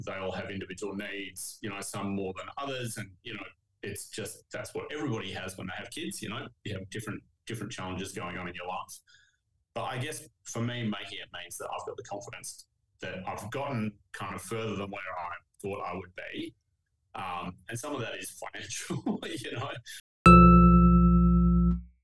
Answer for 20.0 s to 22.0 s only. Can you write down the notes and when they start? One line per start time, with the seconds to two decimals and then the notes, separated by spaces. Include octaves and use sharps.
20.26 B1 F3 E6